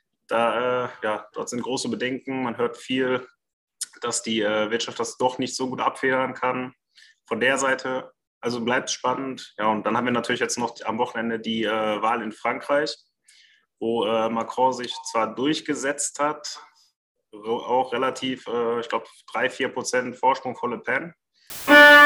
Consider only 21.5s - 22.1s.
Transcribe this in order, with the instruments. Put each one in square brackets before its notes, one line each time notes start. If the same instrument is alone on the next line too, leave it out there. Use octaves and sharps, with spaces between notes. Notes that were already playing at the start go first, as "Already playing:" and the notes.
[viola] D4